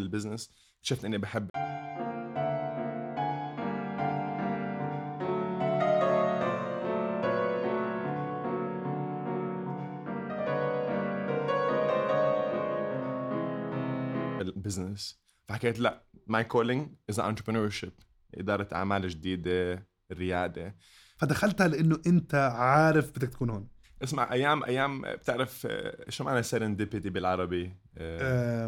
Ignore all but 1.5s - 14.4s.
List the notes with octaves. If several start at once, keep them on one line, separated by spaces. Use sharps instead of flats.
D3 F5 G5
F3 A#3
D3 E5 F#5
F3 A#3
D3 F#5 G#5
G3 A#3
D3 F5 G5
G3 A#3
D3
F#3 A3
D3 E5 F#5
D#5 F5
F#3 A3 C#5 D#5
A#2 C5 D5
F#3 A3
A#2 B4 C#5
F#3 A3
D3
F#3 A#3
D3
F#3 A#3
D3
G3 A#3
D#5
D5
D3 B4 C#5
G3 A#3
D3 A#4 C5
B4 C#5
F3 G#3 C#5 D#5
C5 D5
D3 C#5 D#5
F3 G#3
C3
E3 G#3
C3
E3 G#3